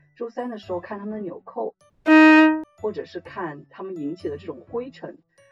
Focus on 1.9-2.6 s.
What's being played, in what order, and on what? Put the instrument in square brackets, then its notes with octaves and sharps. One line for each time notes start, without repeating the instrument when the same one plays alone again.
[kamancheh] D#4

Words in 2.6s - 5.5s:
或者是看他们引起的这种灰尘，